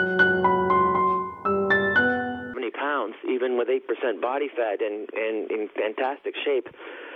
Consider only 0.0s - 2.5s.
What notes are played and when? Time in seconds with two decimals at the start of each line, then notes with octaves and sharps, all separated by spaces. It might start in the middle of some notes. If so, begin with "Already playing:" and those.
Already playing: F#3 F#6
0.19 F#6
0.44 B5
0.70 C6
0.95 C6
1.45 G3 E6
1.70 A6
1.96 B3 F#6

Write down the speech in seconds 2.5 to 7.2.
pounds, even with eight percent body fat and and in fantastic shape.